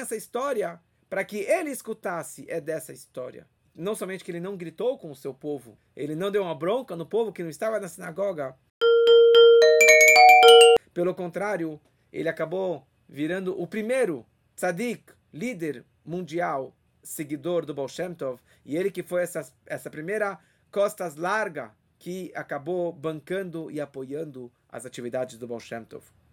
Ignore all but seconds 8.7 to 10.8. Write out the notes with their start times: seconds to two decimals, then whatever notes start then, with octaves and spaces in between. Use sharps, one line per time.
8.81 A#4
9.07 A#4
9.35 A#4
9.62 D#5
9.81 D7
9.88 D#5 C#7
10.01 C#7
10.08 D7
10.16 F#5
10.29 D7
10.43 A#4
10.48 F#7
10.61 F7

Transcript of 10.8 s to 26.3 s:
Pelo contrário, ele acabou virando o primeiro tzadik, líder mundial seguidor do Baal Shem Tov, e ele que foi essa, essa primeira costas larga que acabou bancando e apoiando as atividades do Baal Shem Tov.